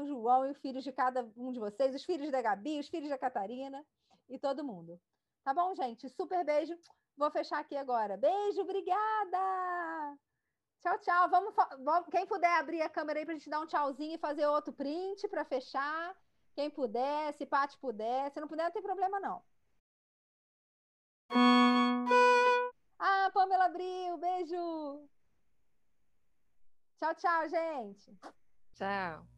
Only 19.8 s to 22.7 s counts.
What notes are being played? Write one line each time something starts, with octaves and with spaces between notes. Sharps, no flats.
B3 C#6
B4